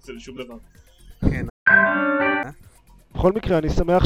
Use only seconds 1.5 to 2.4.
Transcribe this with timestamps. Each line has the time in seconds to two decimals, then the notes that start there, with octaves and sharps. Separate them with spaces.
1.67 G3 E5 C6 G6
1.86 C#4 D4
2.20 D4 G4 D5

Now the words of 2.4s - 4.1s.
אה? בכל מקרה, אני שמח